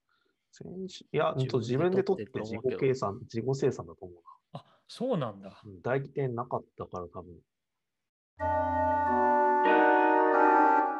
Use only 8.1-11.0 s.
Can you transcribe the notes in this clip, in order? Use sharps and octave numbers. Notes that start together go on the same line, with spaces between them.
F2 D4 D#5
B3 F#4 D5
D#4 A#4 D#5 F#5
C#4 D4 G4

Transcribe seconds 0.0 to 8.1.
先週いや、自自分で取って自己計算、自己生産だと思うあ、そうなんだ代理店なかったから多分。